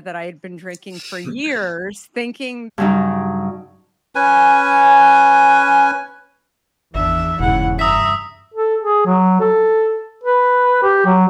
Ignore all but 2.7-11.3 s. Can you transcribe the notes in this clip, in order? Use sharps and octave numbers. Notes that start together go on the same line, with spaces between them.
G2 C#3 F#3 G3 D#4
C#4 B4 G#5
G#1 E2 D4 E5
F1 E2 G#2 C#3 E4 F#5
G2 E5 A#5 D#6 B6
A4
G#4
F#3
A4
B4
G4
F#3